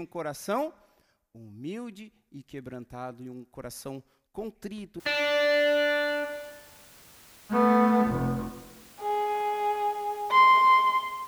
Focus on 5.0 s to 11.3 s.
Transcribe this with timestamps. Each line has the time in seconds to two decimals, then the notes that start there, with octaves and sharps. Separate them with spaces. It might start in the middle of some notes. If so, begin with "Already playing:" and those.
5.06 D4
7.50 A3 B3
8.06 F1
9.01 G#4
10.31 C6